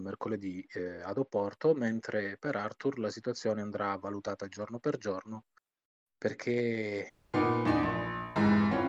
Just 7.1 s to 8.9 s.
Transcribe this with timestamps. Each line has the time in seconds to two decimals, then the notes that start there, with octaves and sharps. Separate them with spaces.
7.34 A#2 B3 D#4
7.65 E2 D4 D#4
7.83 A#1
8.36 F1 G#2 E3 A#5
8.71 E3 C4 C#4 F4